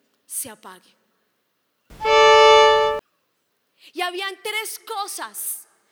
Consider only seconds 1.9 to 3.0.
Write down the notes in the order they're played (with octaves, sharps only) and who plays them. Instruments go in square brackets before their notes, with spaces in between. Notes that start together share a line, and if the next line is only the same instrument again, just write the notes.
[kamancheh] A4 D5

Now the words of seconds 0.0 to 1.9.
se apague.